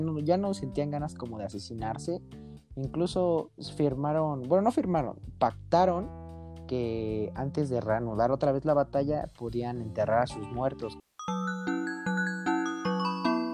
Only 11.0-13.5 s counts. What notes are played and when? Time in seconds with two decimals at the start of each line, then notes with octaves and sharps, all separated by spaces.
11.19 D#6
11.28 F#3 E6
11.47 F#6
11.67 C#4 E4 F#6
11.87 G#6
12.06 F#3 F#6
12.17 F#6
12.27 G#6
12.46 C#4 E4 F#6
12.66 D#6
12.85 F#3 C#6
13.00 C#6
13.05 B5
13.25 B3 E4 B5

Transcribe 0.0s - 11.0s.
no, ya no sentían ganas como de asesinarse, incluso firmaron, bueno, no firmaron, pactaron que antes de reanudar otra vez la batalla podían enterrar a sus muertos,